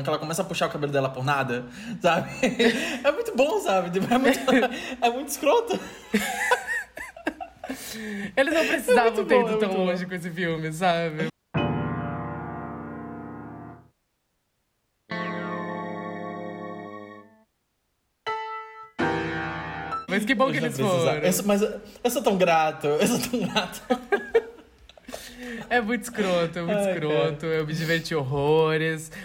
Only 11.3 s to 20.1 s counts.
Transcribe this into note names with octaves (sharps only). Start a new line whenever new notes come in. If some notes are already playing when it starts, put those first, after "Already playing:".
E2 G2 A#2 D3 D#7 F#7
G#2 F3 A3 C#6 A#6
A4 E6 B6 F#7
A1 D#2 E3 G4 A#5 G6
E6